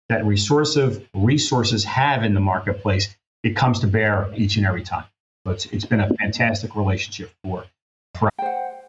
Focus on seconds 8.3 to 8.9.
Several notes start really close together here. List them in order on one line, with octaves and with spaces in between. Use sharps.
G5 C5 F#5